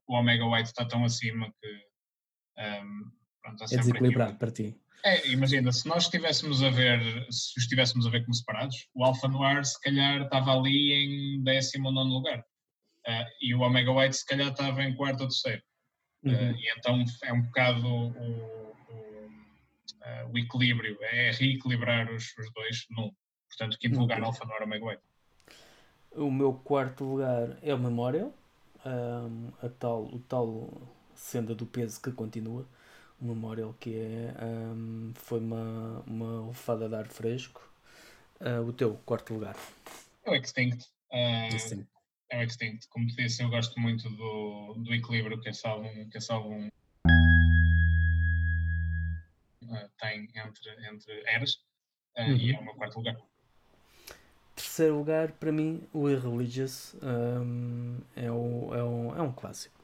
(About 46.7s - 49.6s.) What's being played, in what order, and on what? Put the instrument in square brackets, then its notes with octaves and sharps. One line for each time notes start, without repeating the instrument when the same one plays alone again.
[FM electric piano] E2 G#6